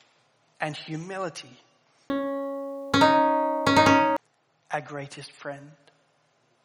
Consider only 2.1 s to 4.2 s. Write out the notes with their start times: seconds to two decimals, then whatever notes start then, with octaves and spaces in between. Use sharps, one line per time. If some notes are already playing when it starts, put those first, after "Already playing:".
Already playing: C#4
2.94 C#4
3.01 D#4
3.66 C#4
3.76 D#4
3.86 C#4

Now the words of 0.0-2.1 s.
and humility